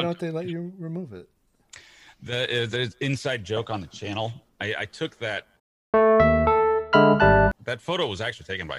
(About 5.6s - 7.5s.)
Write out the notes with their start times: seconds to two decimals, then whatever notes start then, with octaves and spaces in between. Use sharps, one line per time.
5.94 A3
6.20 D#2 E5
6.47 A4
6.93 D3 G#3 E5 B5 F6
7.20 G#1 G3 E5 A5 F#6